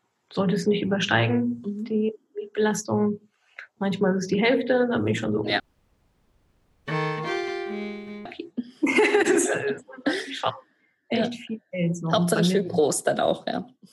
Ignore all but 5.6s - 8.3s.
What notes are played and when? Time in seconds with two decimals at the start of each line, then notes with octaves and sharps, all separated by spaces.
6.87 D#3 A4
7.24 F4 G4
7.67 G#3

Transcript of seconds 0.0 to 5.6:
sollte es nicht übersteigen, mhm. die Mietbelastung. Manchmal ist es die Hälfte, dann bin ich schon so, ja.